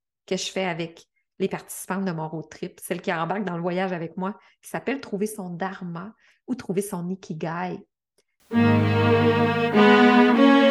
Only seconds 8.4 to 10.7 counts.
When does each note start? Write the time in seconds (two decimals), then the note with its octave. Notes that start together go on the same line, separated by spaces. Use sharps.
8.53 G#2 D#3 A#3
8.83 A#3
9.74 G#3 B3
10.36 A#3 C#4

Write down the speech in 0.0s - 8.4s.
que je fais avec les participants de mon road trip, celles qui embarquent dans le voyage avec moi, qui s'appelle Trouver son dharma ou Trouver son ikigai.